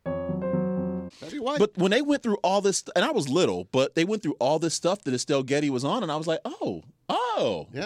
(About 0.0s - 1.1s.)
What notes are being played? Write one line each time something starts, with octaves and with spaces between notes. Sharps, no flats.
F2 C#5
F#3
C5
F#3
F2